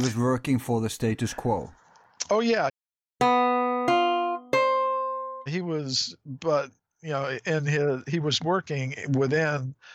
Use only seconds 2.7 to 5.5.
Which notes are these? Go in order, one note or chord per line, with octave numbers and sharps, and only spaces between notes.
B3
F4
C5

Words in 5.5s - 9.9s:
he was, but you know, in his he was working within